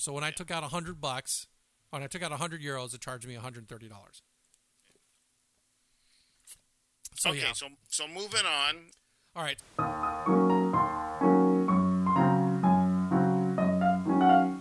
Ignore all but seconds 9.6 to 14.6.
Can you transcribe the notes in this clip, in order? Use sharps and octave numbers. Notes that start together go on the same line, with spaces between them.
D#2 D#6
D#6
D#3 F#3 A#3 C#4 C#6
A#5
D#2 C6
D#3 F#3 A#3 C#4
F#2 C#6
C6
C#3 F#3 C4 A#5
F#2 G#5
C#3 F#3 C4
F#2 D#5
F5
D#3 F#3 C#4
F#5
F5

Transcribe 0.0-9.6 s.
So when I took out a hundred bucks, when I took out a hundred euros, it charged me one hundred thirty dollars. So okay, yeah. so so moving on. All right.